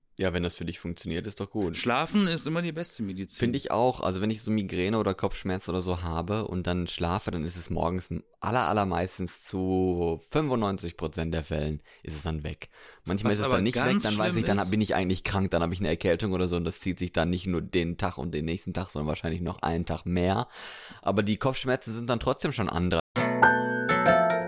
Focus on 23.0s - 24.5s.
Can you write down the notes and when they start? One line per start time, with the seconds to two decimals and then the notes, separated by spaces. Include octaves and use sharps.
23.16 B2 F#3 A3
23.42 A5 F#6 G6
23.89 F#3 A4
24.06 F3 A4 E5 F5
24.30 A#4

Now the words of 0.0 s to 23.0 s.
Ja, wenn das für dich funktioniert, ist doch gut. Schlafen ist immer die beste Medizin. Finde ich auch. Also wenn ich so Migräne oder Kopfschmerzen oder so habe und dann schlafe, dann ist es morgens aller allermeistens zu 95 Prozent der Fällen ist es dann weg. Manchmal Was ist es dann nicht weg, dann weiß ich, dann bin ich eigentlich krank, dann habe ich eine Erkältung oder so und das zieht sich dann nicht nur den Tag und den nächsten Tag, sondern wahrscheinlich noch einen Tag mehr. Aber die Kopfschmerzen sind dann trotzdem schon andere.